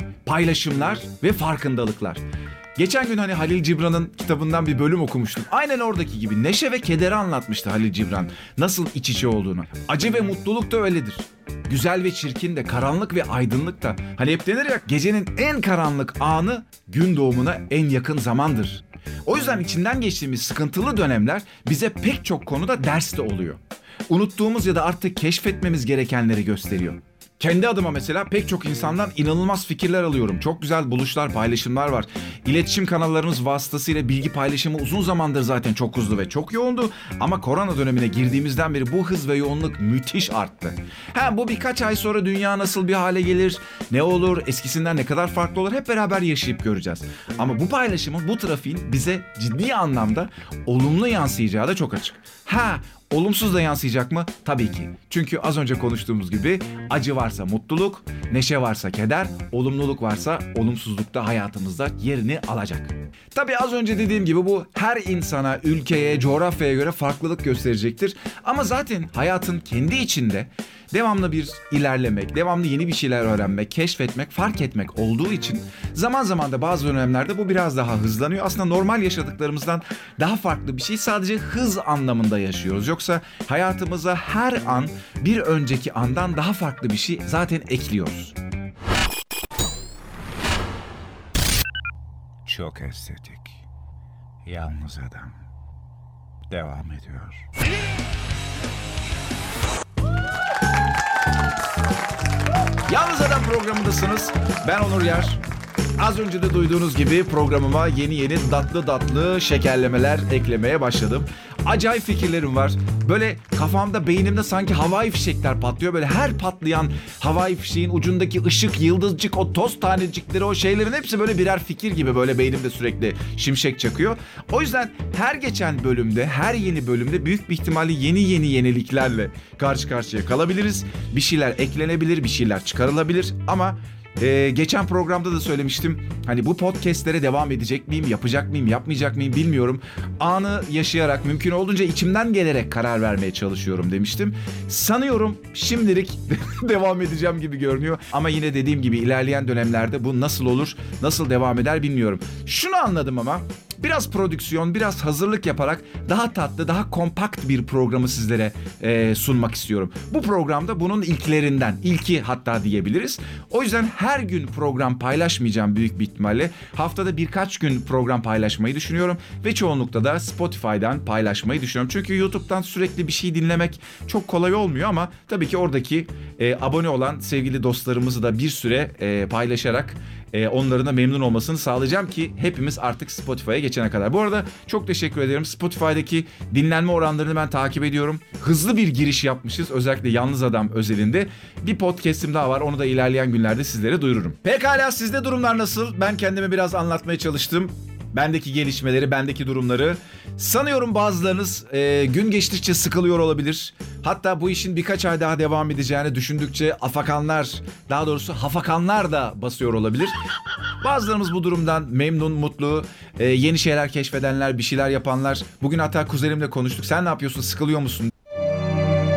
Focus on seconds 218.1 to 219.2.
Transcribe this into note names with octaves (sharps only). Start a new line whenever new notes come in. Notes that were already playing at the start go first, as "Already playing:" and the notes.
F#2 D#3 D5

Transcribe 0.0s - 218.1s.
paylaşımlar ve farkındalıklar. Geçen gün hani Halil Cibran'ın kitabından bir bölüm okumuştum. Aynen oradaki gibi neşe ve kederi anlatmıştı Halil Cibran. Nasıl iç içe olduğunu. Acı ve mutluluk da öyledir. Güzel ve çirkin de, karanlık ve aydınlık da. Hani hep denir ya gecenin en karanlık anı gün doğumuna en yakın zamandır. O yüzden içinden geçtiğimiz sıkıntılı dönemler bize pek çok konuda ders de oluyor. Unuttuğumuz ya da artık keşfetmemiz gerekenleri gösteriyor. Kendi adıma mesela pek çok insandan inanılmaz fikirler alıyorum. Çok güzel buluşlar, paylaşımlar var. İletişim kanallarımız vasıtasıyla bilgi paylaşımı uzun zamandır zaten çok hızlı ve çok yoğundu. Ama korona dönemine girdiğimizden beri bu hız ve yoğunluk müthiş arttı. Ha bu birkaç ay sonra dünya nasıl bir hale gelir, ne olur, eskisinden ne kadar farklı olur hep beraber yaşayıp göreceğiz. Ama bu paylaşımın, bu trafiğin bize ciddi anlamda olumlu yansıyacağı da çok açık. Ha Olumsuz da yansıyacak mı? Tabii ki. Çünkü az önce konuştuğumuz gibi acı varsa mutluluk, neşe varsa keder, olumluluk varsa olumsuzluk da hayatımızda yerini alacak. Tabii az önce dediğim gibi bu her insana, ülkeye, coğrafyaya göre farklılık gösterecektir. Ama zaten hayatın kendi içinde devamlı bir ilerlemek, devamlı yeni bir şeyler öğrenmek, keşfetmek, fark etmek olduğu için zaman zaman da bazı dönemlerde bu biraz daha hızlanıyor. Aslında normal yaşadıklarımızdan daha farklı bir şey sadece hız anlamında yaşıyoruz. Yoksa hayatımıza her an bir önceki andan daha farklı bir şey zaten ekliyoruz. Çok estetik. Yalnız adam. Devam ediyor. Yalnız Adam programındasınız. Ben Onur Yer. az önce de duyduğunuz gibi programıma yeni yeni tatlı tatlı şekerlemeler eklemeye başladım. Acayip fikirlerim var. Böyle kafamda, beynimde sanki havai fişekler patlıyor. Böyle her patlayan havai fişeğin ucundaki ışık, yıldızcık, o toz tanecikleri, o şeylerin hepsi böyle birer fikir gibi böyle beynimde sürekli şimşek çakıyor. O yüzden her geçen bölümde, her yeni bölümde büyük bir ihtimalle yeni yeni yeniliklerle karşı karşıya kalabiliriz. Bir şeyler eklenebilir, bir şeyler çıkarılabilir ama ee, geçen programda da söylemiştim. Hani bu podcastlere devam edecek miyim, yapacak mıyım, yapmayacak mıyım bilmiyorum. Anı yaşayarak, mümkün olduğunca içimden gelerek karar vermeye çalışıyorum demiştim. Sanıyorum şimdilik devam edeceğim gibi görünüyor. Ama yine dediğim gibi ilerleyen dönemlerde bu nasıl olur, nasıl devam eder bilmiyorum. Şunu anladım ama biraz prodüksiyon, biraz hazırlık yaparak daha tatlı, daha kompakt bir programı sizlere e, sunmak istiyorum. Bu programda bunun ilklerinden, ilki hatta diyebiliriz. O yüzden her gün program paylaşmayacağım büyük bir ihtimalle. Haftada birkaç gün program paylaşmayı düşünüyorum ve çoğunlukla da Spotify'dan paylaşmayı düşünüyorum. Çünkü YouTube'dan sürekli bir şey dinlemek çok kolay olmuyor ama tabii ki oradaki e, abone olan sevgili dostlarımızı da bir süre e, paylaşarak e, onların da memnun olmasını sağlayacağım ki hepimiz artık Spotify'a geçene kadar. Bu arada çok teşekkür ederim. Spotify'daki dinlenme oranlarını ben takip ediyorum. Hızlı bir giriş yapmışız özellikle Yalnız Adam özelinde. Bir podcast'im daha var onu da ilerleyen günlerde sizlere duyururum. Pekala sizde durumlar nasıl? Ben kendimi biraz anlatmaya çalıştım. Bendeki gelişmeleri, bendeki durumları. Sanıyorum bazılarınız e, gün geçtikçe sıkılıyor olabilir. Hatta bu işin birkaç ay daha devam edeceğini düşündükçe afakanlar, daha doğrusu hafakanlar da basıyor olabilir. Bazılarımız bu durumdan memnun, mutlu, e, yeni şeyler keşfedenler, bir şeyler yapanlar. Bugün hatta kuzenimle konuştuk. Sen ne yapıyorsun, sıkılıyor musun?